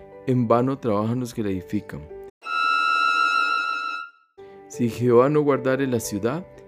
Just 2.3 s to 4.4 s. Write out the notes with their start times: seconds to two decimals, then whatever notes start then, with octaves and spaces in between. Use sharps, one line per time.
2.47 E6 F6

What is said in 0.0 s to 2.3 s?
en vano trabajan los que la edifican.